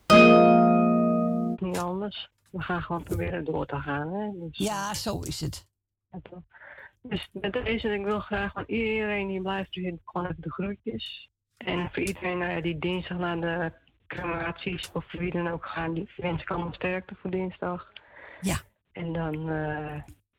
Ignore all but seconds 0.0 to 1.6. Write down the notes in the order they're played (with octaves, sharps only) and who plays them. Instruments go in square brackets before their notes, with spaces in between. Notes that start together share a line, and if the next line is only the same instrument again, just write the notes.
[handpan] F3 G#3 A#3 [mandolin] D#5